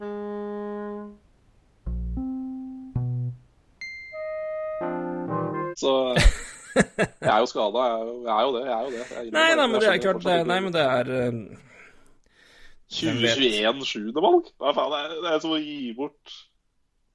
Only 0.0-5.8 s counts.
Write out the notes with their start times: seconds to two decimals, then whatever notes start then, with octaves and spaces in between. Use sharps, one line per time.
0.01 G#3
1.86 A#1
2.17 C4
2.95 B2
3.81 C7
4.14 D#5
4.81 F3 C4 D4
5.28 A#2 D#3 E3 G3
5.53 F4 C5